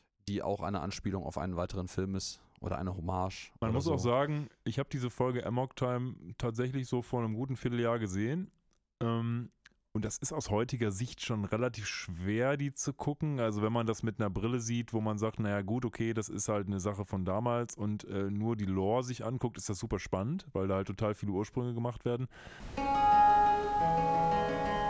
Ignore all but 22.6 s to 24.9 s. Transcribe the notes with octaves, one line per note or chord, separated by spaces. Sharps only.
C#4
G#4
G#3
G#4
G#4
G#4
E3
C#4
E3
G#3
C#4
G#3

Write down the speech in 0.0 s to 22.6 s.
die auch eine Anspielung auf einen weiteren Film ist oder eine Hommage. Man muss so. auch sagen, ich habe diese Folge Amok Time tatsächlich so vor einem guten Vierteljahr gesehen. Ähm, und das ist aus heutiger Sicht schon relativ schwer, die zu gucken. Also wenn man das mit einer Brille sieht, wo man sagt, naja gut, okay, das ist halt eine Sache von damals und äh, nur die Lore sich anguckt, ist das super spannend, weil da halt total viele Ursprünge gemacht werden.